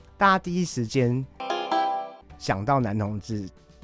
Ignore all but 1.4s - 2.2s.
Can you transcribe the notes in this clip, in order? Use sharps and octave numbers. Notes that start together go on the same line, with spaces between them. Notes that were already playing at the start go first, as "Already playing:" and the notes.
Already playing: E3 G3 C4
F4 G#4
E4 G4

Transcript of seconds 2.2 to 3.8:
想到男同志